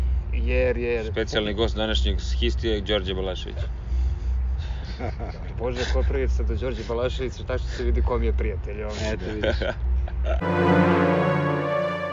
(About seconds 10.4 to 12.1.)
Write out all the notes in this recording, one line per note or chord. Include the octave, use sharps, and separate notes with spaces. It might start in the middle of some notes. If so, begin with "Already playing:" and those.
Already playing: F#2 D3 F3 B4
C#5
D5